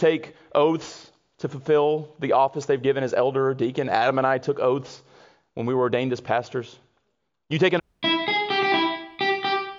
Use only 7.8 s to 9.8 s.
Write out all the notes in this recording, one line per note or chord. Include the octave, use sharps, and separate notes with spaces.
E4
G#4
G4
G4
E4
G4
G4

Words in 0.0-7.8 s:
take oaths to fulfill the office they've given as elder or deacon. Adam and I took oaths when we were ordained as pastors. You take an